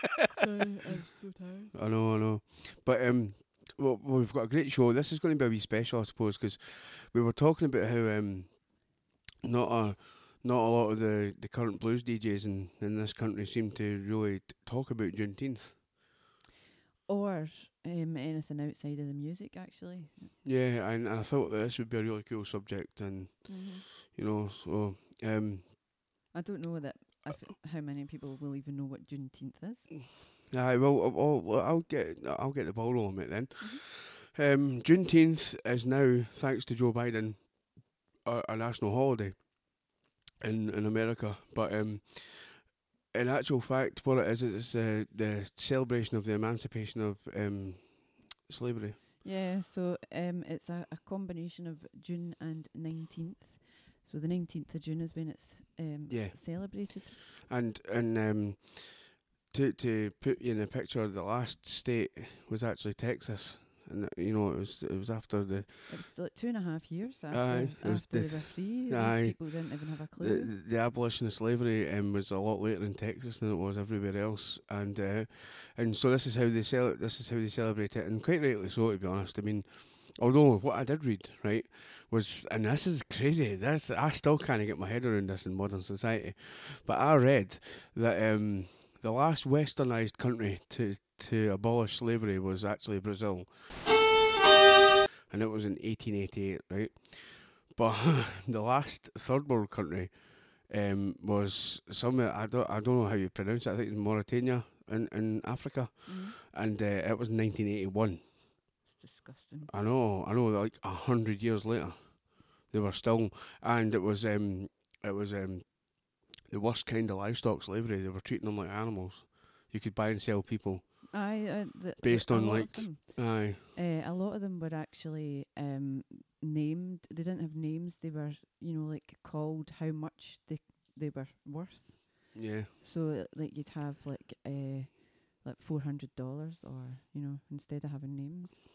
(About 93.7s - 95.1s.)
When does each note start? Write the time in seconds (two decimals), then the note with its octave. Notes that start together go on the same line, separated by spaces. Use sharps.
93.86 A4
94.40 G4 D#5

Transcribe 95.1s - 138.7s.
and it was in 1888, right? But the last third world country um, was somewhere I don't I don't know how you pronounce it. I think it's Mauritania in in Africa, mm-hmm. and uh, it was 1981. It's disgusting. I know, I know. Like a hundred years later, they were still, and it was um, it was um, the worst kind of livestock slavery. They were treating them like animals. You could buy and sell people Aye, uh, the, based on like them, aye. Uh, a lot of them were actually um, named. They didn't have names. They were, you know, like called how much they they were worth. Yeah. So like you'd have like uh, like four hundred dollars, or you know, instead of having names.